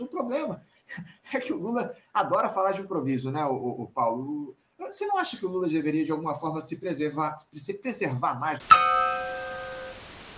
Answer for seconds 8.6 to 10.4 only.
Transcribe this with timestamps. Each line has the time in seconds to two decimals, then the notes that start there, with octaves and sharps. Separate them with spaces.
8.71 C5 F#5 D#6 E6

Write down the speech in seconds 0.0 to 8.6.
O problema é que o Lula adora falar de improviso, né, o, o Paulo? Você não acha que o Lula deveria, de alguma forma, se preservar, se preservar mais